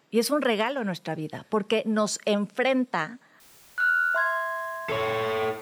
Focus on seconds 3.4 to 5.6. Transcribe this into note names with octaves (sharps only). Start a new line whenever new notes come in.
F6 F#6
E5 C6 G#6
A4 C#5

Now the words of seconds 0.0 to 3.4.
Y es un regalo en nuestra vida, porque nos enfrenta